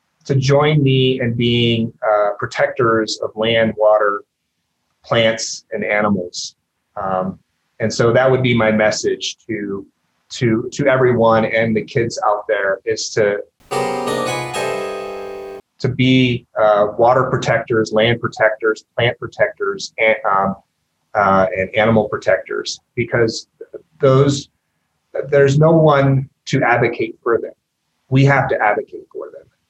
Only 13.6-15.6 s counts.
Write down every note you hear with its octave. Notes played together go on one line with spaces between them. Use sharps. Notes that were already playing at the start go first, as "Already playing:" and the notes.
C#3 F#3 B3 G4 A#4 C5
G#2 A#3 D4 D#5 D#6
F4 B4 F#5 G#5 B5
G2 A4 C5 D#5 E5 G#5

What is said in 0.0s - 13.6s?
to join me in being uh, protectors of land, water, plants, and animals. Um, and so that would be my message to to to everyone and the kids out there is to